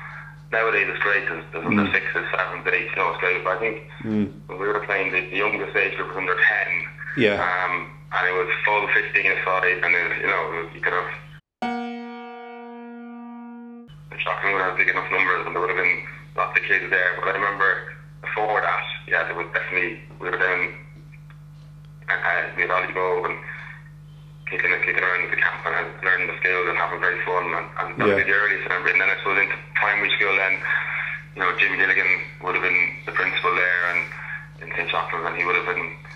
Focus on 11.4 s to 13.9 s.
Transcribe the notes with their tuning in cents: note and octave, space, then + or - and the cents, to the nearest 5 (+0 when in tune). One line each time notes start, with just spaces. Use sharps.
A#3 +25 F#5 +0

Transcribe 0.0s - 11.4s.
nowadays it's great there's, there's mm. under 6s 7s 8s you know it's great but I think mm. when we were playing the, the youngest age group was under 10 yeah um, and it was full 15 aside, and it, you know, you could have,